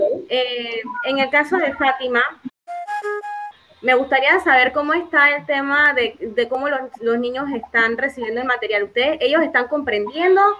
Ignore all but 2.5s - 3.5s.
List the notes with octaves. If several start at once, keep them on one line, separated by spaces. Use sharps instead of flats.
F5
G#5
G#4
G#5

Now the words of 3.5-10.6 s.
me gustaría saber cómo está el tema de, de cómo los, los, niños están recibiendo el material. ¿Ustedes, ellos están comprendiendo